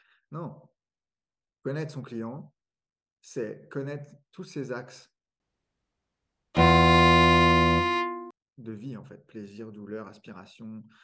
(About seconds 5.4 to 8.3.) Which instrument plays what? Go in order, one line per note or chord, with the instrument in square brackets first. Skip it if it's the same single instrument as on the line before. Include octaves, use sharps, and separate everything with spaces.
[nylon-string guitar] E2 [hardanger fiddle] F4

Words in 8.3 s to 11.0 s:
de vie, en fait. Plaisir, douleur, aspiration,